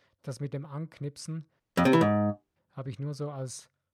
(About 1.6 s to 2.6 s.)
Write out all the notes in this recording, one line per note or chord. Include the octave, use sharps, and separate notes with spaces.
F2
C3
E3
G#2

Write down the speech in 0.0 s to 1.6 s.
Das mit dem Anknipsen